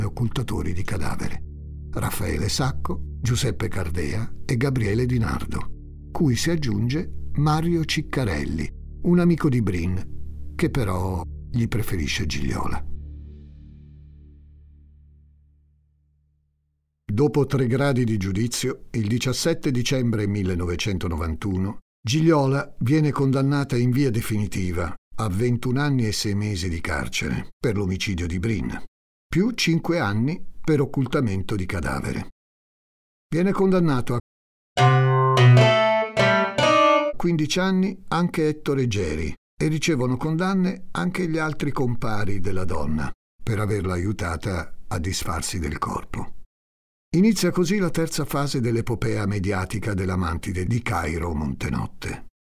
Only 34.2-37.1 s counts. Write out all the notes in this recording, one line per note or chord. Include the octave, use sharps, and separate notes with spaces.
C3 F#5
B2
A3 A4
G3 A3
D4 D#4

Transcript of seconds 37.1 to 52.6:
15 anni anche Ettore Geri, e ricevono condanne anche gli altri compari della donna per averla aiutata a disfarsi del corpo. Inizia così la terza fase dell'epopea mediatica della mantide di Cairo Montenotte.